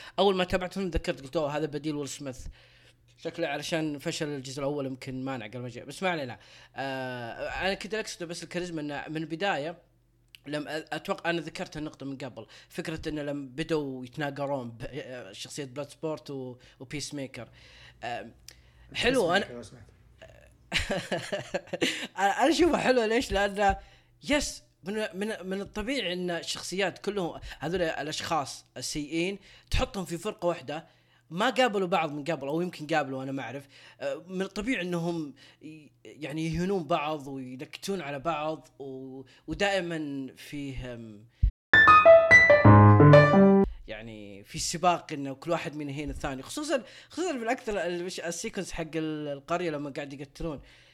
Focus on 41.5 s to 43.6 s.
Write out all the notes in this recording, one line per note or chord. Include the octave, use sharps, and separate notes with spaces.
A6
D#6
E5
B6
D5
G#2
D3
D5
G3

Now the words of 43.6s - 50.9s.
يعني في سباق إنه كل واحد من يهين الثاني. خصوصا خصوصا بالاكثر السيكونس حق ال- القرية لما قاعد يقتلون.